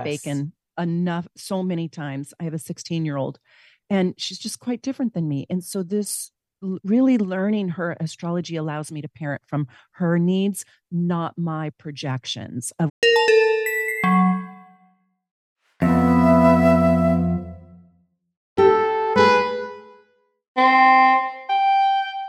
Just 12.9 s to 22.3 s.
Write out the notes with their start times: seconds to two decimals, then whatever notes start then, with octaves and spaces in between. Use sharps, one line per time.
13.03 A#4
13.16 A5
13.28 A4
13.66 B6
13.88 C7
14.04 F#3
15.82 F2 B3 E5
18.58 G4 A4
19.16 A3 G#4 B4
20.57 C4
21.49 G5